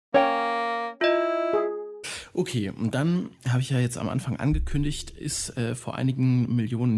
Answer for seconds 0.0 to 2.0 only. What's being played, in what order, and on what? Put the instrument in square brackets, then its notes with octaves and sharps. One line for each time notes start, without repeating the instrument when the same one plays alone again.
[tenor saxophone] A#3 [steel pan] C#4 [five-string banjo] C#5 G5
[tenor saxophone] E4 [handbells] F4 D#5
[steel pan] G#4